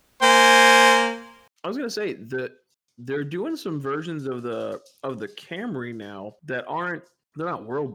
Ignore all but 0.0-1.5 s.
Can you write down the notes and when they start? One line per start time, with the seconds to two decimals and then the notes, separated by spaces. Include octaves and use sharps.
0.22 A#3 C5 G#5